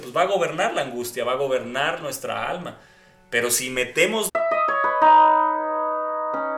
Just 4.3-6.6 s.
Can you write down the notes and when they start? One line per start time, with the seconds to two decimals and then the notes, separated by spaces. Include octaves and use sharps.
4.35 E5
4.51 D#5
4.68 C#5
4.84 B4
5.02 D#4
6.34 C#4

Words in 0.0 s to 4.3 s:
pues va a gobernar la angustia, va a gobernar nuestra alma. Pero si metemos